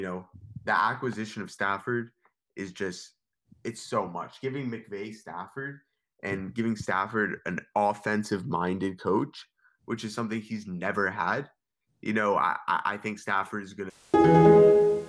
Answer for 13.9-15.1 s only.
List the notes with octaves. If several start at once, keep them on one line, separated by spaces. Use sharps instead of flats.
G#4
E3
G#4
G#3